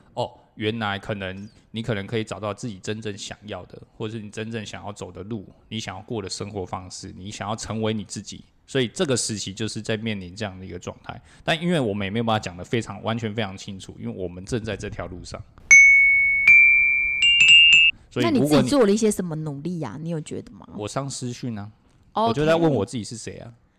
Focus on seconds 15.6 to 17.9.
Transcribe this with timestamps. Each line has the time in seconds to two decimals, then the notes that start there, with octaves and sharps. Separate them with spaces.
15.71 C#7
16.48 D7
17.22 F7
17.41 E7
17.48 F7
17.73 E7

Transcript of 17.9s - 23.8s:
所以那你自己做了一些什么努力呀？你有觉得吗？我上私讯啊，我就在问我自己是谁啊。